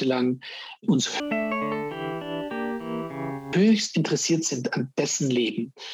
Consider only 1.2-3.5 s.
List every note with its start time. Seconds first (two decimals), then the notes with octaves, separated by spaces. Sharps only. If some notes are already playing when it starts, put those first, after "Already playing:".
Already playing: D4
1.31 A3 E5
1.52 C#5
1.62 D3
1.72 A4
1.91 E3 G4
2.21 D4
2.51 A#3 G4
2.80 E3
3.10 C#3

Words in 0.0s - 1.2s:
lang uns